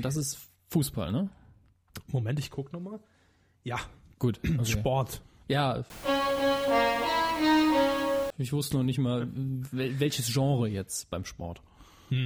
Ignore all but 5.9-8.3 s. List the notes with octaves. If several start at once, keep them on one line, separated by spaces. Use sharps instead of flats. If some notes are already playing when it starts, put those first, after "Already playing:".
C#4
C#4
A#3
E4
D#4
C#4